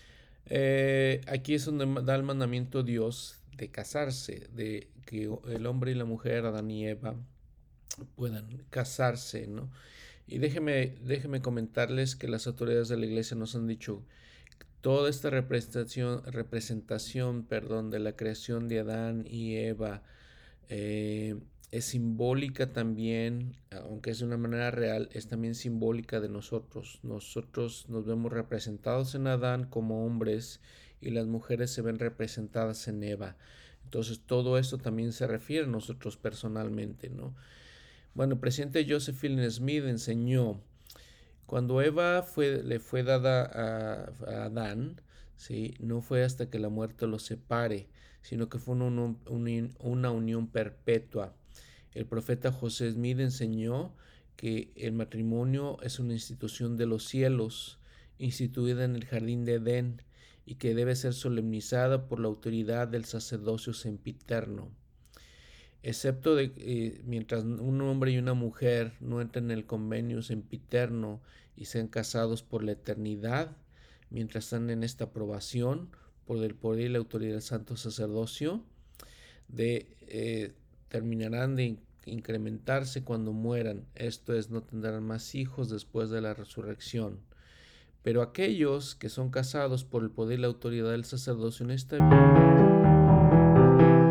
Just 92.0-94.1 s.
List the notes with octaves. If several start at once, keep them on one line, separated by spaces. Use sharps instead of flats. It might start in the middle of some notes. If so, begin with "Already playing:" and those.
Already playing: D#2
C#3
E3
G3
D#2
E1
E3
C3
E3